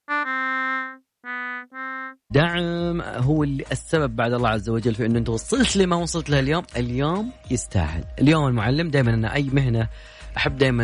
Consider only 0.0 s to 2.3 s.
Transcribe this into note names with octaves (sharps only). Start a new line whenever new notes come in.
D4
C4
B3
C4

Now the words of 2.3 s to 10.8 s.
دعم. هو اللي السبب بعد الله عز وجل في إنه أنت وصلت لما وصلت له اليوم. اليوم يستاهل. اليوم المعلم دائما أنا أي مهنة أحب دائما